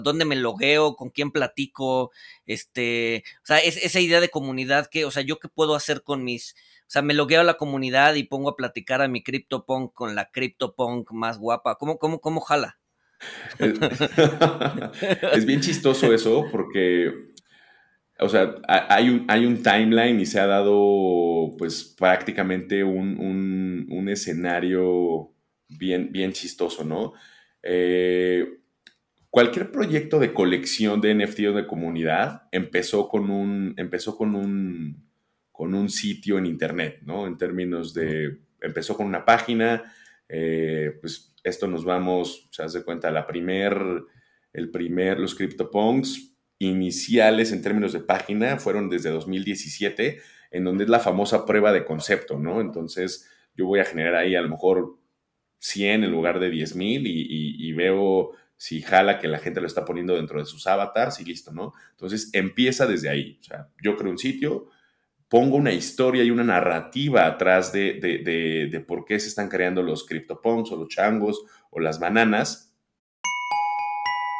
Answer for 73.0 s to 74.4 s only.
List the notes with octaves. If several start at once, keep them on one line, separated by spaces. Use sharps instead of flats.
B5 C#7
G#5
G#5
B5 B6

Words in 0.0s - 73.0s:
¿Dónde me logueo? ¿Con quién platico? Este, o sea, es, esa idea de comunidad que, o sea, ¿yo qué puedo hacer con mis... O sea, me logueo a la comunidad y pongo a platicar a mi CryptoPunk con la CryptoPunk más guapa. ¿Cómo, cómo, cómo jala? es bien chistoso eso porque o sea, hay un, hay un timeline y se ha dado pues prácticamente un, un, escenario bien, bien chistoso, ¿no? Eh, cualquier proyecto de colección de NFT o de comunidad empezó con un, empezó con un, con un sitio en internet, ¿no? En términos de, empezó con una página, eh, pues esto nos vamos, se hace cuenta, la primer, el primer, los CryptoPunks iniciales en términos de página fueron desde 2017, en donde es la famosa prueba de concepto, ¿no? Entonces yo voy a generar ahí a lo mejor 100 en lugar de 10 mil y, veo si jala que la gente lo está poniendo dentro de sus avatars y listo, ¿no? Entonces empieza desde ahí. O sea, yo creo un sitio, pongo una historia y una narrativa atrás de, de, de por qué se están creando los CryptoPunks o los changos o las bananas